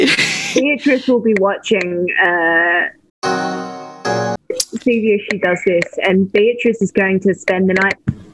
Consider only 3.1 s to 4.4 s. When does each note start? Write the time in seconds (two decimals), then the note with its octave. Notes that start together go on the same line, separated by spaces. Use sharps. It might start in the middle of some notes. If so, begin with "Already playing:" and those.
3.23 D#3 F#3 C4 D#4 F#4
4.05 A#2 F#3 C#4 G#4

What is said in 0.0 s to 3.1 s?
Beatrice will be watching uh,